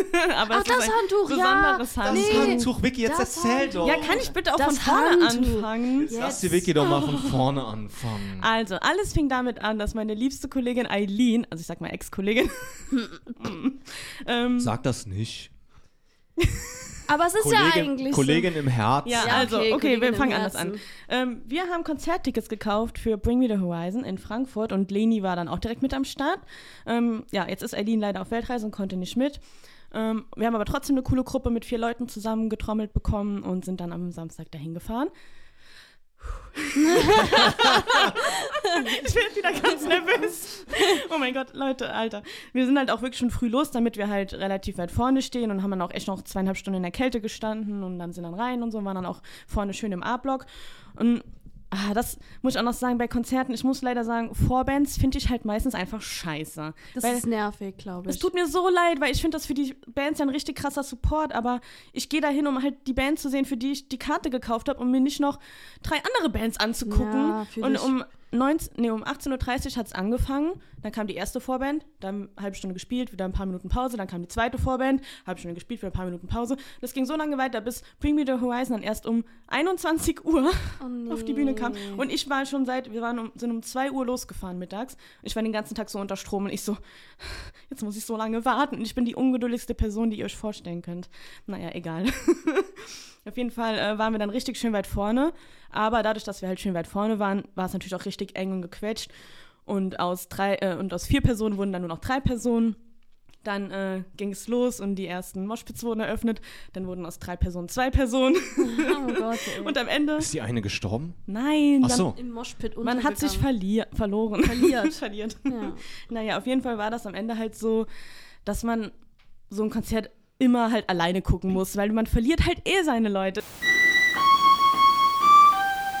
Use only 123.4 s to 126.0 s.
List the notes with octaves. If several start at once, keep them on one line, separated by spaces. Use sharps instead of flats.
B6
C#6
C#6
D6
G5